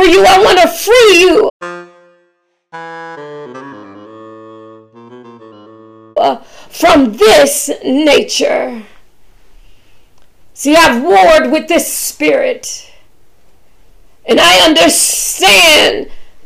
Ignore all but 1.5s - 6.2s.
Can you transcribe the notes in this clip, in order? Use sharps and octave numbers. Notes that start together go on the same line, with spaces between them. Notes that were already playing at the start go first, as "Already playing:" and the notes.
F3
E3
D3
B2
C3
C#3
G#2
G2
G#2
A2
A#2
B2
A#2
A2
G#2
A2